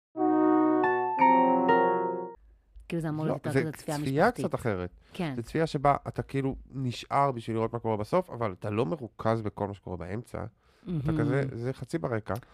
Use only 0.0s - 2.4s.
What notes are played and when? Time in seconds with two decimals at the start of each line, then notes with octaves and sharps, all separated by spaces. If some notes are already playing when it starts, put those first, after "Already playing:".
0.18 B2 D#4 F#4
0.83 A5
1.19 C3 F3 F#3 C4 A#5 C#7 D7
1.68 A#4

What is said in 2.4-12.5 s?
כאילו זה אמור לא, להיות זה כזה צפייה צפייה משפחתית. קצת אחרת. כן, זו צפייה שבה אתה כאילו נשאר בשביל לראות מה קורה בסוף, אבל אתה לא מרוכז בכל מה שקורה באמצע. אתה. כזה, זה חצי ברקע,